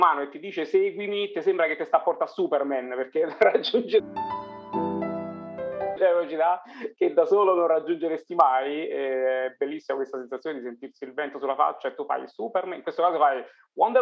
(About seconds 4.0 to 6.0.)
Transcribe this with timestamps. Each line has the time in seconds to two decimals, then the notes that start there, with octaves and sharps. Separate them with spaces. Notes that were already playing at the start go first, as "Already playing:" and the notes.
Already playing: A2 G3 D4
4.16 A5
4.30 B5
4.73 G2 E3 G3 B3 E4 A5
5.02 E5
5.58 C5
5.72 D5
5.81 G4